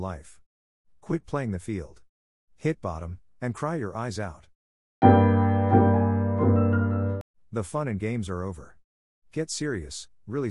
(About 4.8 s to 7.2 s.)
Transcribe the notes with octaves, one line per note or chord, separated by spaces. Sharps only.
G2 G3 A#3 G5
G2 G3 A#3 G5
G#5
G2 G3 A#3 C6
E6
F6
E6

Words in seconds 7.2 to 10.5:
The fun and games are over. Get serious, really